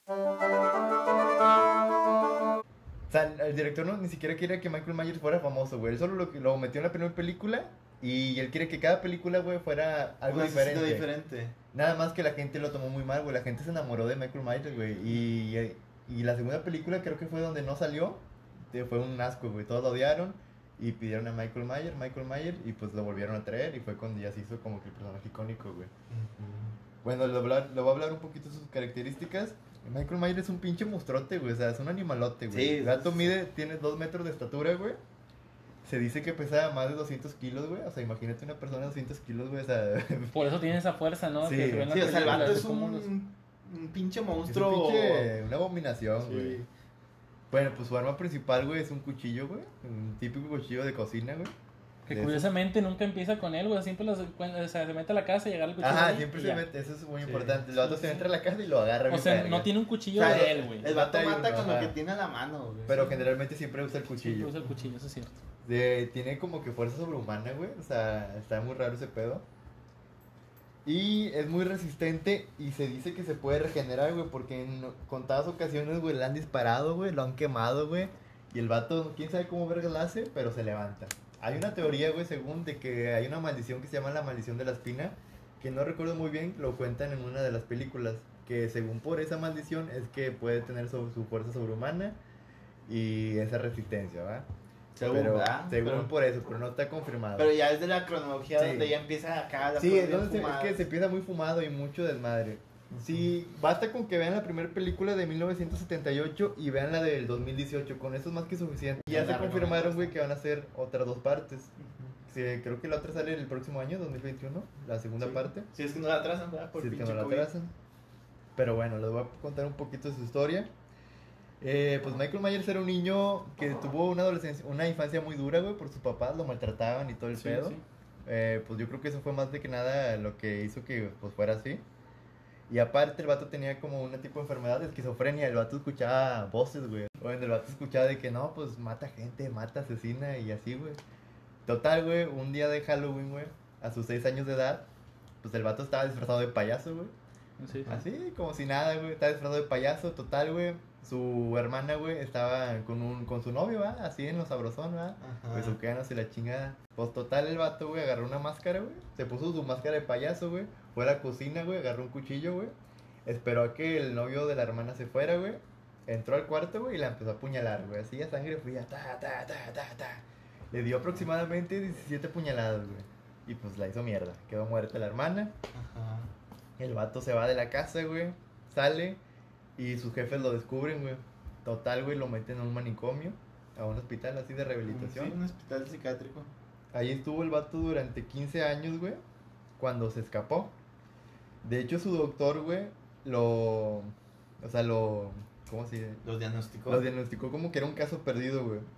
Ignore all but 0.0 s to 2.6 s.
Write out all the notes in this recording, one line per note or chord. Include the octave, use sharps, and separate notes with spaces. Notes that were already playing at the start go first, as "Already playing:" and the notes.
G3
D4
G3 E5
B4
D4
A4
A3 G4
D4 A4
A3 B4
D5
D4
D5
A3 A4
E4
A3
E4
A3
D4
A3